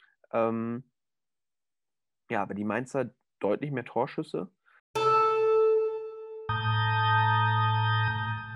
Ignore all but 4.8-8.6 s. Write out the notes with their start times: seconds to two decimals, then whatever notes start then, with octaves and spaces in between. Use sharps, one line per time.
4.95 A4
6.49 A2 A5 A#5 D#6 G6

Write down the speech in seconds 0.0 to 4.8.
Ähm, ja, aber die Mainzer deutlich mehr Torschüsse,